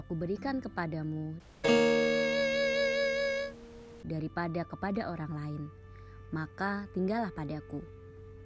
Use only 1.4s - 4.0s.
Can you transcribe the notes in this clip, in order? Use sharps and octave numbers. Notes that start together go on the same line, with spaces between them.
D#3 A#3 C#5